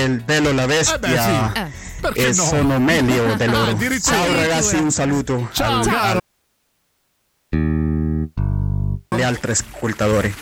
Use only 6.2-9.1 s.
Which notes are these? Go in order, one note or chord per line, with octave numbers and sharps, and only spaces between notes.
D#2
G1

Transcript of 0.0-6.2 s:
il bello e la Eh beh, bestia sì. Eh, perché no? sono meglio di Ah, loro. addirittura. Ciao ragazzi, un saluto Ciao, al- caro.